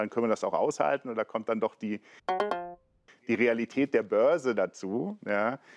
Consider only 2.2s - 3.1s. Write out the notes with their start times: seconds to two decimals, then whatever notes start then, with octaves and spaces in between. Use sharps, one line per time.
2.29 F#3
2.40 G#3
2.51 F3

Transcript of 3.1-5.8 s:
die Realität der Börse dazu, ja,